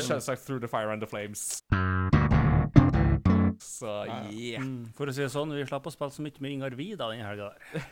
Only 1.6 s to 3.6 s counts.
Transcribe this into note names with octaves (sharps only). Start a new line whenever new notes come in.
F#2
D2 G2 A#2
D#1 D2 A2 C3
F2 C3 C4 D4
G#1 C#2 E3
F#2 A3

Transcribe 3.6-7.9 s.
Så yeah. Mm, for å si det sånn, vi slapp å spille så mye med Ingar Vida den helga der.